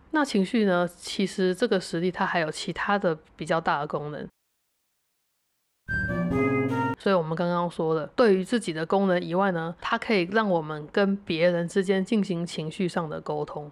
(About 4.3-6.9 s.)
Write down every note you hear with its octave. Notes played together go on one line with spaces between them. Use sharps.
D1 G#1 F#2 G6
B2 F3 D5
A2 C3 C#4 G#4
A#4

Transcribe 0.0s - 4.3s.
那情绪呢？其实这个实力它还有其他的比较大的功能。